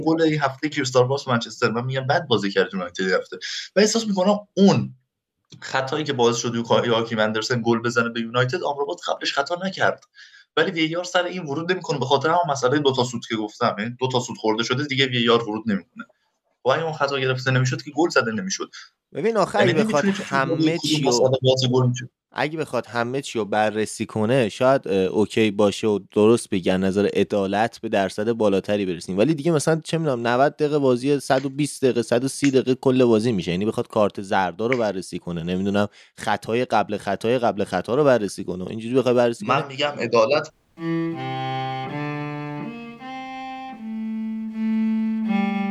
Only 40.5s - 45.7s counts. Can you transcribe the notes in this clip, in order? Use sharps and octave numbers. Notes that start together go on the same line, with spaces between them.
E3
C3
D3
A#3
C4
A3
A3
G3